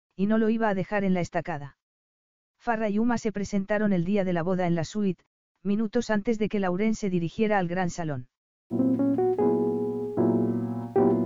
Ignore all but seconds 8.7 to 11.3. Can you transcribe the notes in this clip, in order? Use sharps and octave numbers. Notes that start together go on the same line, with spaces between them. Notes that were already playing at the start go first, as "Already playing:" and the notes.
Already playing: A#2 F#3 B3 E4
C4
C#4
F#4
A#2 F#3 B3 E4 G#4
A#2 F#3 B3 E4
A#2 F#3 B3 E4 G4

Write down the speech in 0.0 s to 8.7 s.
y no lo iba a dejar en la estacada. Farra y Uma se presentaron el día de la boda en la suite, minutos antes de que Lauren se dirigiera al gran salón.